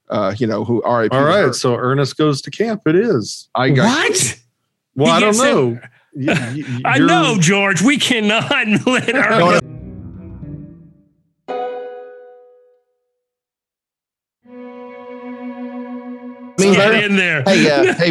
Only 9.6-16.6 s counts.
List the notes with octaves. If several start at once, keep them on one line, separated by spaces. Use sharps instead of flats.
B2 D#3
B1 G2 F#3
E2
F#2 E3
B1 F#2
D3 E3 G3 D4
G#4 B4 F#5
B3 C#5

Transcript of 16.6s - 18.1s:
mean, get Vern? in there. Hey, uh, hey,